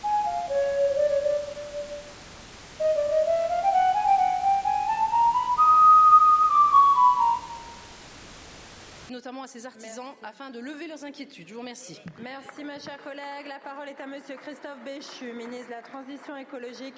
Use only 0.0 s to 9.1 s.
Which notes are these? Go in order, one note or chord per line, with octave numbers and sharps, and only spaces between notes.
G#5
F5
C#5
D5
C#5
D5
D#5
D5
D#5
E5
F5
G5
F#5
G#5
G5
F#5
G5
G#5
A5
A5
A#5
B5
D#6
D#6
D6
D6
C#6
B5
A#5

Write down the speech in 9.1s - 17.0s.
notamment à ces artisans Merci. afin de lever leurs inquiétudes? Je vous remercie. Merci, mes chers collègues. La parole est à Monsieur Christophe Béchu, ministre de la Transition écologique